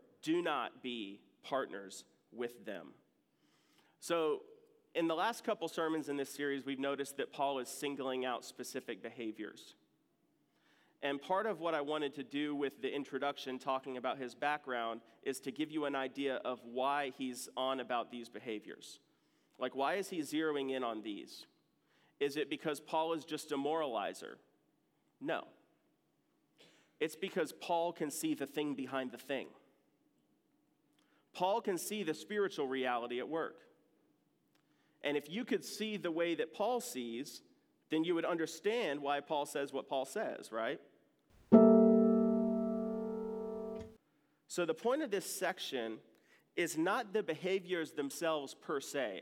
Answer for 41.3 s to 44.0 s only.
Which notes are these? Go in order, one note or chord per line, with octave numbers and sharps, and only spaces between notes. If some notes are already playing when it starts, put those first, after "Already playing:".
G3 A#3 A4 E5